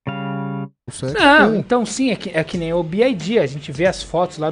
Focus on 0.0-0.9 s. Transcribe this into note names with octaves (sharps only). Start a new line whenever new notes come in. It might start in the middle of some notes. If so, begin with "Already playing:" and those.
C#3 G3 F5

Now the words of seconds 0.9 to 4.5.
Isso é Não, comum. então sim, é que, é que nem o BID, a gente vê as fotos lá